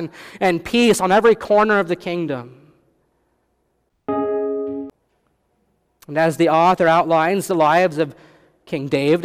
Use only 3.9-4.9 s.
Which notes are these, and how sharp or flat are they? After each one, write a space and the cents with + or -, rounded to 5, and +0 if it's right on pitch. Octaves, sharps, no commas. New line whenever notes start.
C#4 -10 G#4 +0 D#5 +25